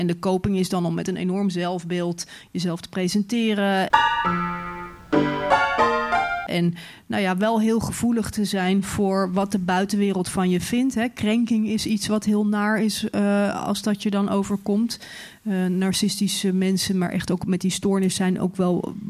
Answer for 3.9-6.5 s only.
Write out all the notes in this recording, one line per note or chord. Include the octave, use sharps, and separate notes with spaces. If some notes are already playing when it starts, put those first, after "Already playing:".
A5 A#5 D6 F#6 G#6
F3 E6
D3 G3 B3
C#5 F5 F#5 A5 F6
A#3 D#5 A5 C6
F5 G5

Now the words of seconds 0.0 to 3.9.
En de koping is dan om met een enorm zelfbeeld jezelf te presenteren.